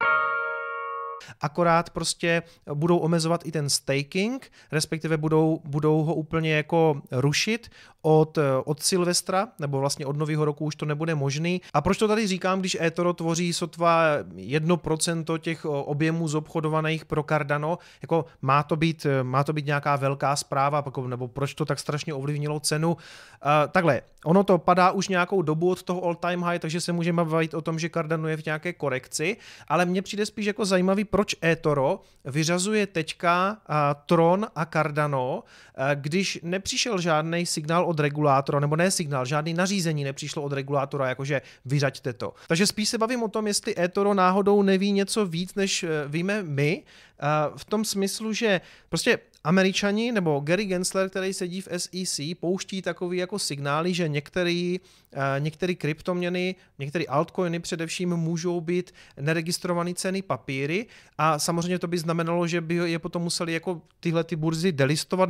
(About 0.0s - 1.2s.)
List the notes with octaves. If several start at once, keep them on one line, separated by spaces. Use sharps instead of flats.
A#4 C#5 D#5 F6